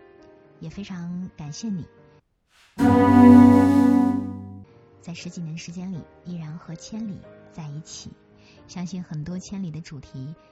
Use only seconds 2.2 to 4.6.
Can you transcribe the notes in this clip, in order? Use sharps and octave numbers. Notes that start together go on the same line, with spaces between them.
G2 B3 C#4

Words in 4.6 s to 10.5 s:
在十几年时间里依然和千里在一起。相信很多千里的主题